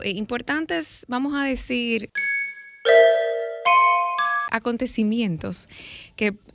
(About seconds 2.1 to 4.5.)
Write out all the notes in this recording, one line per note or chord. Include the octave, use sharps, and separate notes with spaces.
G#6 C#7
A#4 C5 D5 E5
F5 C6 C#7 D#7
D6 G#6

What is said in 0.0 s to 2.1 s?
eh, importantes, vamos a decir,